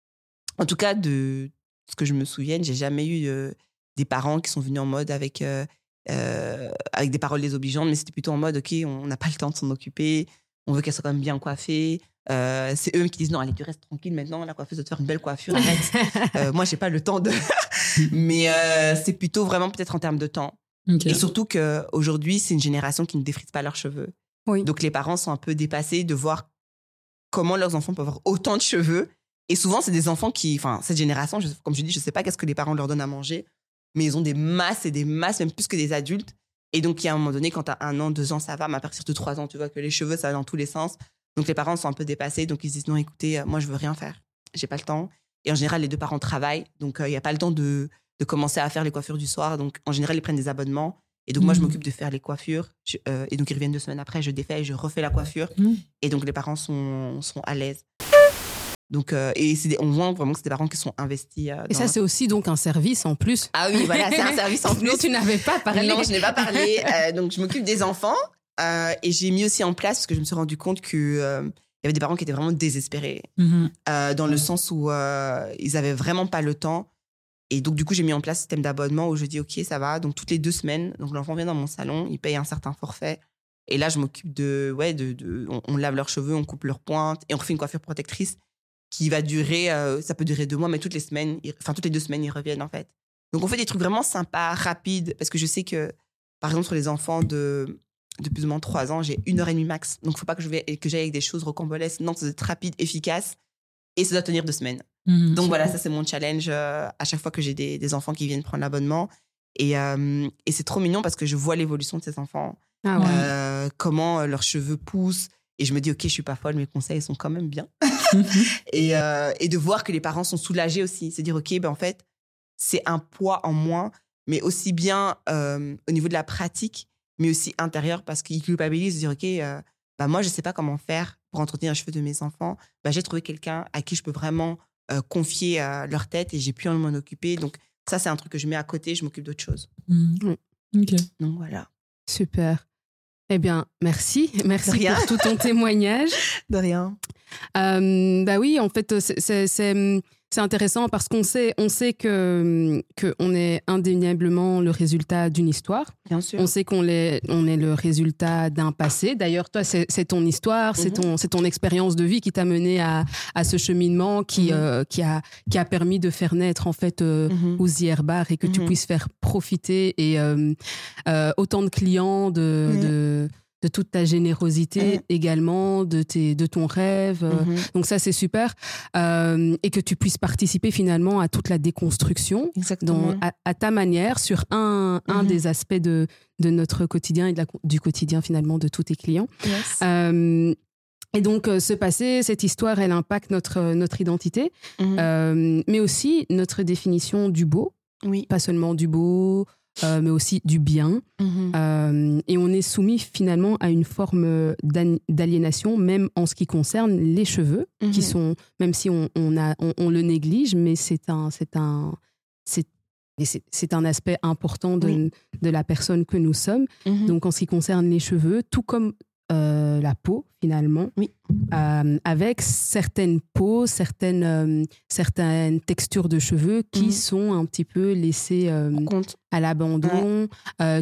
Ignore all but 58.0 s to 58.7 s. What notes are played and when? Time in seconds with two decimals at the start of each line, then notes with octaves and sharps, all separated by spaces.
58.13 D5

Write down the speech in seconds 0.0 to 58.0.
en tout cas, de ce que je me souvienne, j'ai jamais eu euh, des parents qui sont venus en mode avec, euh, avec des paroles désobligeantes, mais c'était plutôt en mode ok, on n'a pas le temps de s'en occuper. On veut qu'elle soit quand même bien coiffée. Euh, c'est eux qui disent non, allez, tu restes tranquille maintenant, la coiffeuse va te faire une belle coiffure, arrête. euh, moi, j'ai pas le temps de. Mais euh, c'est plutôt vraiment peut-être en termes de temps. Et surtout qu'aujourd'hui, c'est une génération qui ne défrise pas leurs cheveux. Oui. Donc les parents sont un peu dépassés de voir comment leurs enfants peuvent avoir autant de cheveux. Et souvent, c'est des enfants qui, enfin, cette génération, comme je dis, je sais pas qu'est-ce que les parents leur donnent à manger, mais ils ont des masses et des masses, même plus que des adultes. Et donc, il y a un moment donné, quand tu as un an, deux ans, ça va, mais à partir de trois ans, tu vois que les cheveux, ça va dans tous les sens. Donc les parents sont un peu dépassés, donc ils disent non, écoutez, euh, moi je veux rien faire, j'ai pas le temps. Et en général, les deux parents travaillent, donc euh, il n'y a pas le temps de, de, commencer à faire les coiffures du soir. Donc en général, ils prennent des abonnements. Et donc moi, je mmh. m'occupe de faire les coiffures. Euh, et donc ils reviennent deux semaines après, je défais, je refais la coiffure. Mmh. Et donc les parents sont, sont à l'aise.